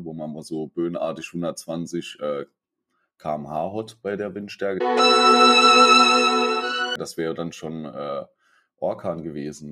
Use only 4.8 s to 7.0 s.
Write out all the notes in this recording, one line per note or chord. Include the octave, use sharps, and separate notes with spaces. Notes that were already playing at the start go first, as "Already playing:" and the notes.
Already playing: B3 F#4 A4
E6
B3 F#4 F#6